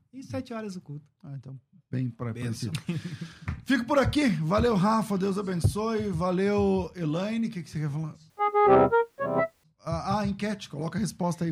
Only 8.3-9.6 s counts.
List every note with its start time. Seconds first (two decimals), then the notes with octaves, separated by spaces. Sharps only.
8.39 G#4
8.54 G#4
8.66 E2 C3 G3 C4 G4
8.92 A#4
9.20 E2 C3 G3 C4 C#5
9.38 E5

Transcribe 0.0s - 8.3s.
E 7 horas o culto. Ah, então, bem para Benção. Fico por aqui. Valeu, Rafa. Deus abençoe. Valeu, Elaine. O que, que você quer falar?